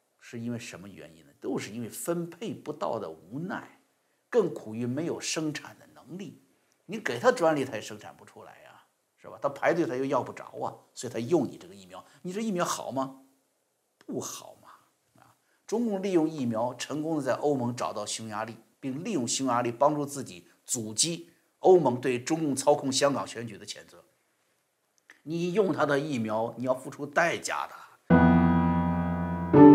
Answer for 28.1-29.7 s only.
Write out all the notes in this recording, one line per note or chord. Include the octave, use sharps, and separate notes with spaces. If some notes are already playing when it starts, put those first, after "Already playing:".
Already playing: F2 E3 B3 E4 B4
D3 G3 D4 A4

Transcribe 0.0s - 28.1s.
是因为什么原因呢？都是因为分配不到的无奈，更苦于没有生产的能力。你给他专利，他也生产不出来呀，是吧？他排队他又要不着啊，所以他用你这个疫苗。你这疫苗好吗？不好嘛啊！中共利用疫苗成功的在欧盟找到匈牙利，并利用匈牙利帮助自己阻击欧盟对中共操控香港选举的谴责。你用他的疫苗，你要付出代价的。